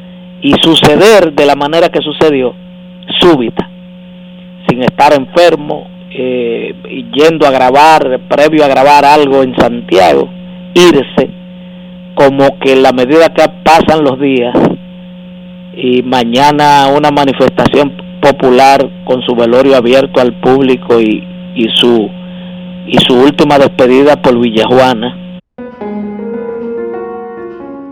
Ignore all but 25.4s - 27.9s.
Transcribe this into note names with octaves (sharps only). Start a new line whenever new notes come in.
B3
G#3
G#3
A#3
B3
A#3
A#3
F4
F#4
F4
C#4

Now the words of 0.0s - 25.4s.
y suceder de la manera que sucedió, súbita, sin estar enfermo, eh, yendo a grabar, previo a grabar algo en Santiago, irse, como que en la medida que pasan los días y mañana una manifestación popular con su velorio abierto al público y, y su y su última despedida por Villajuana,